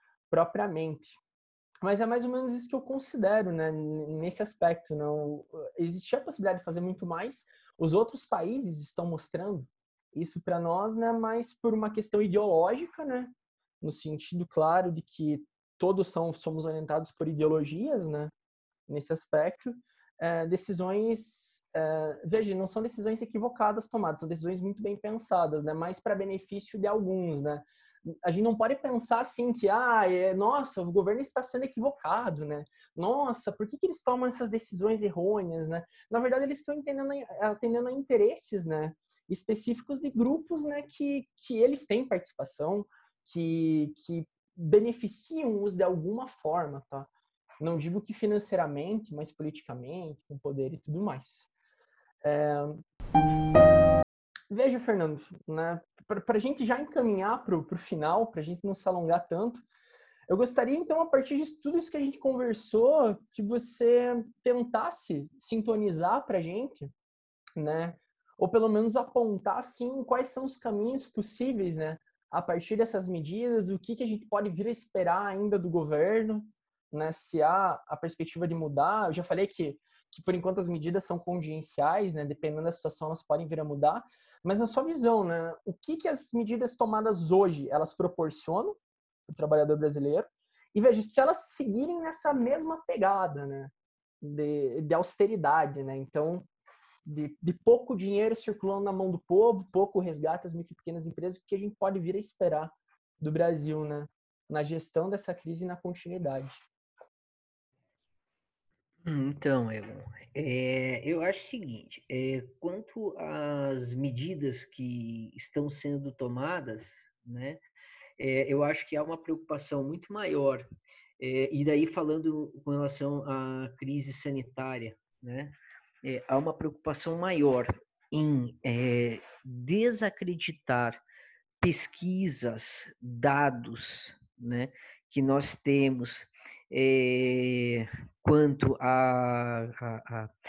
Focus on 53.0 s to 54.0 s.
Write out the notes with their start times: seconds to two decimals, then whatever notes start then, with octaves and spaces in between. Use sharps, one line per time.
53.14 D#3 G5
53.54 F2 D#5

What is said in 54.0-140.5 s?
Veja, Fernando, né, para a gente já encaminhar para o final, para a gente não se alongar tanto, eu gostaria, então, a partir de tudo isso que a gente conversou, que você tentasse sintonizar para a gente, né? Ou pelo menos apontar, assim, quais são os caminhos possíveis, né? A partir dessas medidas, o que, que a gente pode vir a esperar ainda do governo, né? Se há a perspectiva de mudar. Eu já falei que, que por enquanto, as medidas são contingenciais, né? Dependendo da situação, elas podem vir a mudar. Mas na sua visão, né, o que, que as medidas tomadas hoje elas proporcionam para o trabalhador brasileiro? E veja, se elas seguirem nessa mesma pegada, né, de, de austeridade, né, então de, de, pouco dinheiro circulando na mão do povo, pouco resgate às micro e pequenas empresas, o que a gente pode vir a esperar do Brasil, né, na gestão dessa crise e na continuidade? Então, Evan, é, eu acho o seguinte: é, quanto às medidas que estão sendo tomadas, né, é, eu acho que há uma preocupação muito maior. É, e daí falando com relação à crise sanitária, né, é, há uma preocupação maior em é, desacreditar pesquisas, dados, né, que nós temos é, quanto à,